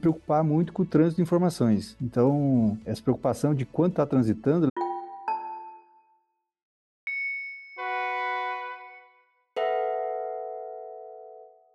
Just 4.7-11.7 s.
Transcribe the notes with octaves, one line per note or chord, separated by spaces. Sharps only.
F4 G5
A5
C#7
F#4 B4
A4 B4 E5 F#5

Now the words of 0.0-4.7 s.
preocupar muito com o trânsito de informações. Então, essa preocupação de quanto está transitando